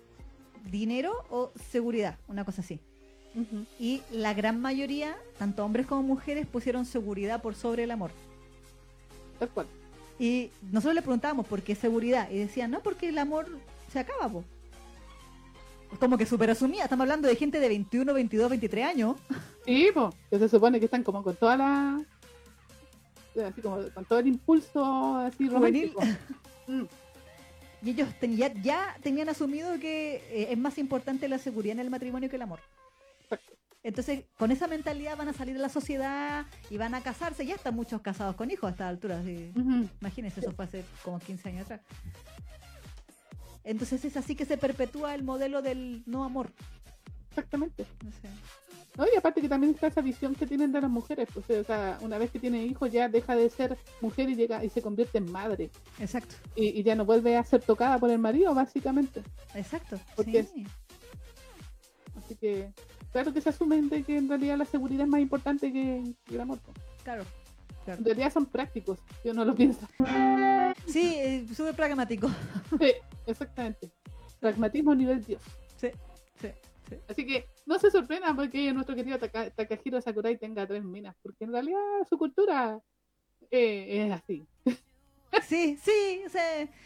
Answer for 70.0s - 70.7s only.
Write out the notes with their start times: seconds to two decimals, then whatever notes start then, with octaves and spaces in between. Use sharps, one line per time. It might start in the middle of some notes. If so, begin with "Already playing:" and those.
Already playing: C4
70.14 G4
70.36 G4
70.58 F#4